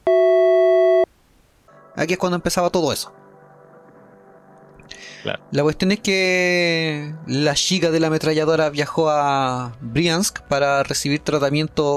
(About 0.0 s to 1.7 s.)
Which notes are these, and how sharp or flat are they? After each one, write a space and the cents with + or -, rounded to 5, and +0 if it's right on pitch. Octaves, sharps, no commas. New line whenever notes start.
F#4 +0 E5 +0